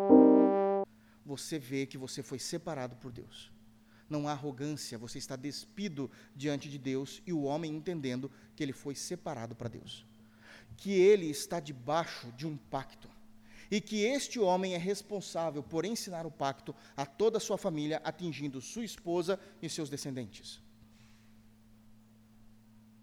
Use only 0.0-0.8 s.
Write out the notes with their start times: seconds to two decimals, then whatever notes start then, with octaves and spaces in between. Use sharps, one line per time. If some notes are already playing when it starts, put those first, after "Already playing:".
Already playing: G3
0.09 C4 D#4 A#4